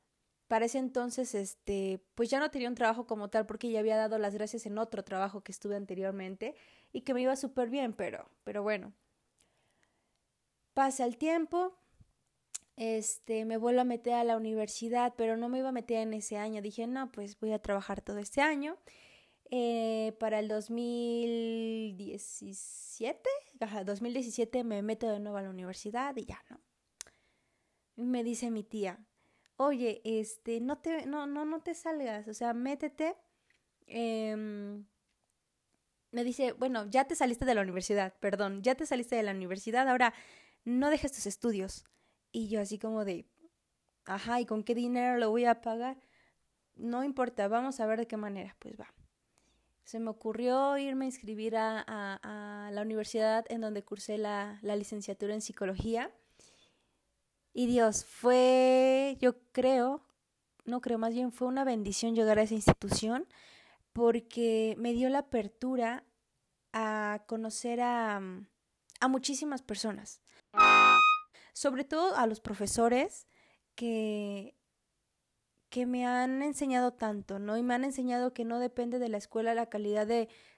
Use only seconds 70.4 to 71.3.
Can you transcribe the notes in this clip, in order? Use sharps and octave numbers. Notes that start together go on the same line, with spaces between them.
G#3 C4 D#4 F#4 D#6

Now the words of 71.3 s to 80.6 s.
sobre todo a los profesores que, que me han enseñado tanto, ¿no? Y me han enseñado que no depende de la escuela la calidad de